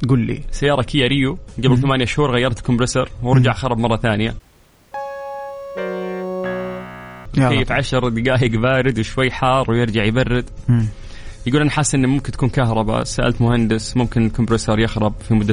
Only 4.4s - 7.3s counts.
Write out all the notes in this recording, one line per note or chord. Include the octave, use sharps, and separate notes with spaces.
C#5 G#5
F#3 A#4 C5 D5
B1 G#6